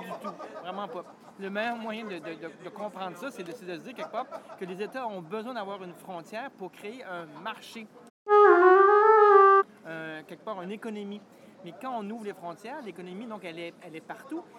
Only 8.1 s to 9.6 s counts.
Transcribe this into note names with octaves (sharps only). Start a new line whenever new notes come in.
G#4
F4
F#4
G4
G#4
A4
G#4
G4